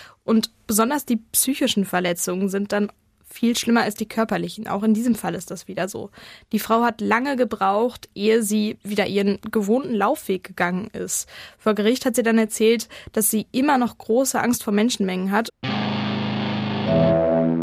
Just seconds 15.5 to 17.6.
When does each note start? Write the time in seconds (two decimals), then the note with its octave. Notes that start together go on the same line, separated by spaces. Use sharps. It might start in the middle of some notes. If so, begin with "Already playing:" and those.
15.64 G#2 C3
16.86 E2 C#5 E5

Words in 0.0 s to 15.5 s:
Und besonders die psychischen Verletzungen sind dann viel schlimmer als die körperlichen. Auch in diesem Fall ist das wieder so. Die Frau hat lange gebraucht, ehe sie wieder ihren gewohnten Laufweg gegangen ist. Vor Gericht hat sie dann erzählt, dass sie immer noch große Angst vor Menschenmengen hat